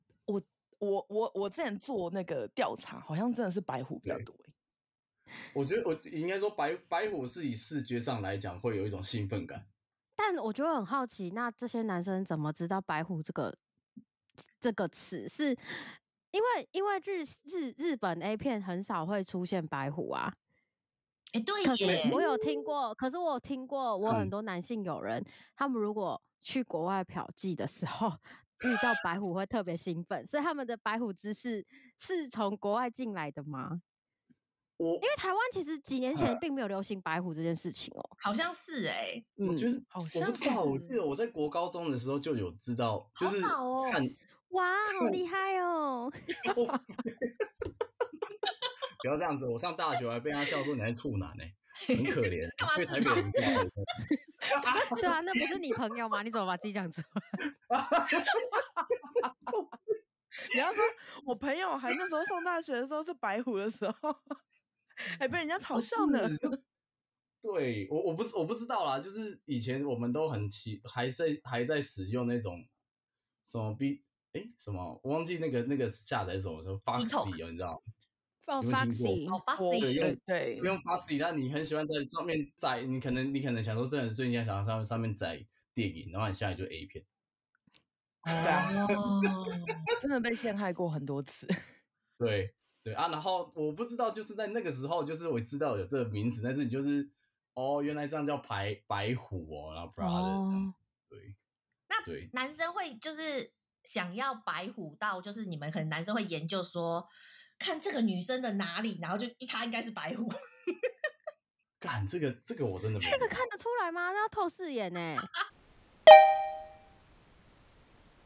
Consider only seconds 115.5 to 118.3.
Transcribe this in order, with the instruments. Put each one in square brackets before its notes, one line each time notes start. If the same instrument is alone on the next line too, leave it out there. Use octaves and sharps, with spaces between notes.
[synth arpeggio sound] D#5 G5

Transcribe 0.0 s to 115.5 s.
我我我我之前做那个调查，好像真的是白虎比较多。我觉得我应该说白白虎是以视觉上来讲会有一种兴奋感，但我就很好奇，那这些男生怎么知道白虎这个？这个词是 因为因为日日日本 A 片很少会出现白虎啊，哎，对，可是我有听过，可是我有听过，我很多男性友人，嗯、他们如果去国外嫖妓的时候遇到白虎会特别兴奋，所以他们的白虎姿势是从国外进来的吗？我因为台湾其实几年前并没有流行白虎这件事情哦、喔，好像是哎、欸，我觉得好像是，我记得我在国高中的时候就有知道，就是看。哇，好厉害哦！不要这样子，我上大学还被他笑说你还是处男呢，很可怜。对台北人对啊，那不是你朋友吗？你怎么把自己讲出来？你要说我朋友还那时候上大学的时候是白虎的时候，还被人家嘲笑呢。对我，我不我不知道啦，就是以前我们都很奇，还在还在使用那种 什么 B。哎，什么？我忘记那个那个下载什么什么 Foxy 哦，你知道吗？有没有听过？Foxy 对对，用 Foxy，那你很喜欢在上面载，你可能你可能想说，真的最近想要上上面载电影，然后你下来就 A 片。对啊，真的被陷害过很多次。对对啊，然后我不知道，就是在那个时候，就是我知道有这个名词，但是你就是哦，原来这样叫白白虎哦，然后不知道的，对。那对男生会就是。想要白虎到，就是你们可能男生会研究说，看这个女生的哪里，然后就一她应该是白虎。干这个这个我真的没这个看得出来吗？那要透视眼呢？